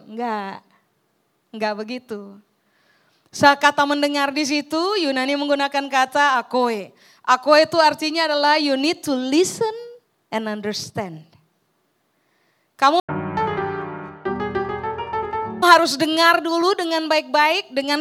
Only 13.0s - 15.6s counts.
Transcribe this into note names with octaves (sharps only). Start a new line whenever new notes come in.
G2 D#3 F#3
A4
G#4
G4
E2 B2 G3 G4
G#4
G4
G#4
A4
A#4
A4
G#4
A4
A2 F#3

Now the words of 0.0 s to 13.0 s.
Enggak, enggak begitu. Saat kata mendengar di situ Yunani menggunakan kata akoe. Akoe itu artinya adalah you need to listen and understand. Kamu